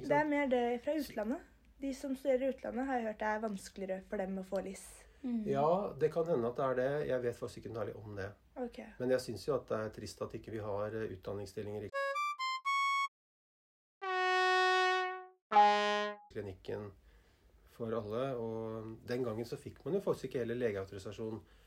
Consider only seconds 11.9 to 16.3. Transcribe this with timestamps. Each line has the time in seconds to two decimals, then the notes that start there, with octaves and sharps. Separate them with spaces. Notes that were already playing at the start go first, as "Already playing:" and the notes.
11.94 C#5
12.15 D6
12.39 C6
12.66 C#6
14.03 F#4
15.52 G#3 G#5 D#6 E6